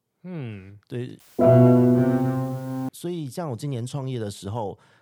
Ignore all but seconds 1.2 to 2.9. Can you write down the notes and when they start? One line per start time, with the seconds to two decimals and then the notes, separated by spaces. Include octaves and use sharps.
1.39 B2 B3 F4 B4 E5
1.92 C3
2.46 C3